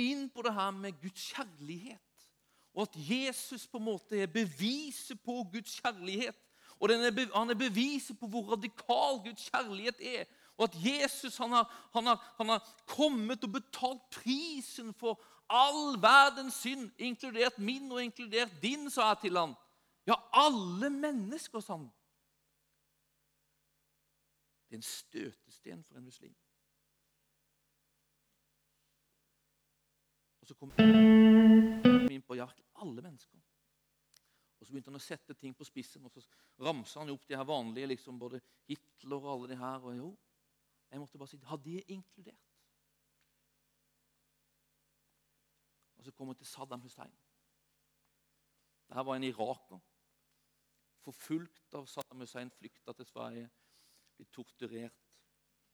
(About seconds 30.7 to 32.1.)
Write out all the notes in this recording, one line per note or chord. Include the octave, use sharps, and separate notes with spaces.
A3
A3
B3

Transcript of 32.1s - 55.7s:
vi inn på ja, alle mennesker. Og Så begynte han å sette ting på spissen, og så ramsa han opp de her vanlige, liksom, både Hitler og alle de her. Og jo, jeg måtte bare si Har det inkludert? Og så kommer vi til Saddam Hussein. Dette var en iraker. Forfulgt av Saddam Hussein, flykta til Sverige, blitt torturert.